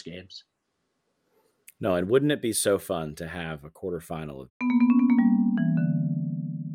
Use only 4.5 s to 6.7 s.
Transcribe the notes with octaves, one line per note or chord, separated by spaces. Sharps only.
B3
A#3
B3
C#4
B3
A#3
G3
E3
D3